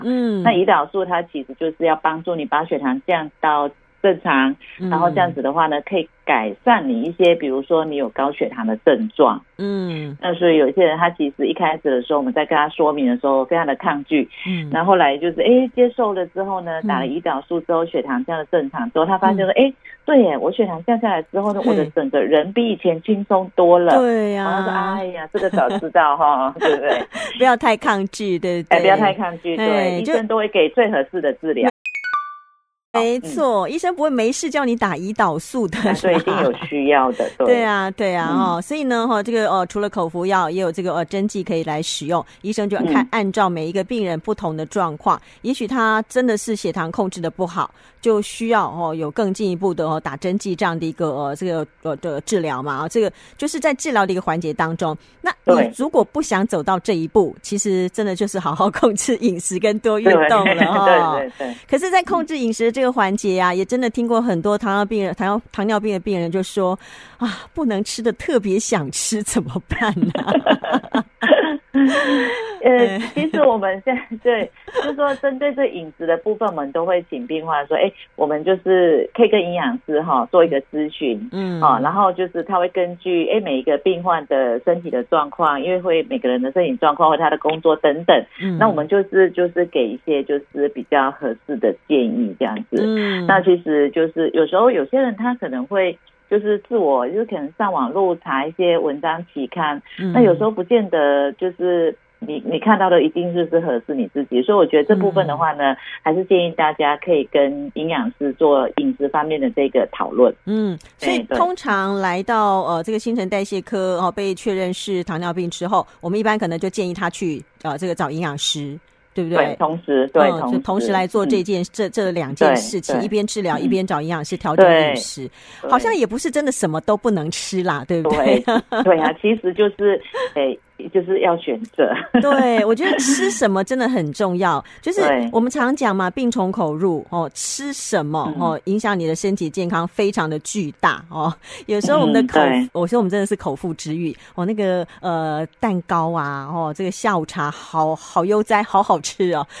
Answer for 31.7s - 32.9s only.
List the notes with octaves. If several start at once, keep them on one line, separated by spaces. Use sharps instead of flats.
D#7
C#7
F#6
D6